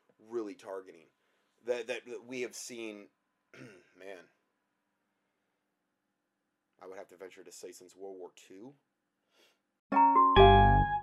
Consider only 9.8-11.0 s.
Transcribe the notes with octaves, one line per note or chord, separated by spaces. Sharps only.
C#4 D#5 G5 A#5
F#4
G1 G4 F5 G#5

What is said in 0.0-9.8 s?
really targeting. That, that, that we have seen, man, I would have to venture to say since World War II.